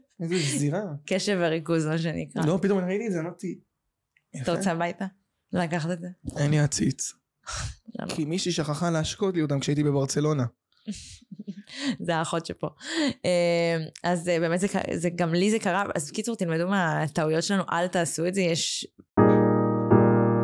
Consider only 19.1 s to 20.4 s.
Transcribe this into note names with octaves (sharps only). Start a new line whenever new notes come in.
A#2 G3 A#3 D#4 G#4
A#2 G3 A#3 D#4 G#4